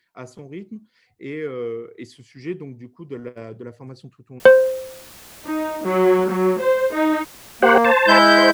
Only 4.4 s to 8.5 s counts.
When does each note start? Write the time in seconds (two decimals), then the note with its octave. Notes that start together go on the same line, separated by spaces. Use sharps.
4.45 C5
5.45 D#4
5.83 F#3
6.29 F#3
6.59 C5
6.93 D#4
7.62 A#3 G4 C5 F#5
7.85 C5 A5
8.08 G#3 E4 G6
8.38 C5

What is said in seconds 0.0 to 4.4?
à son rythme. Euh, et, ce sujet, donc du coup, de la, de la, formation tout au long